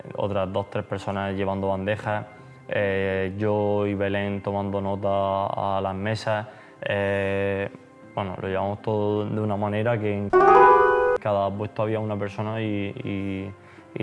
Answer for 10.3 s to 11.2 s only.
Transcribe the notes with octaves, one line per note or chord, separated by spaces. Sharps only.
F#4
G4
G#4
B4